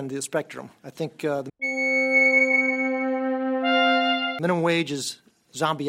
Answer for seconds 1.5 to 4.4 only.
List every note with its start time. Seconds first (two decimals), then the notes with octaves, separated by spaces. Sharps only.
1.62 C4 C#7
3.62 F5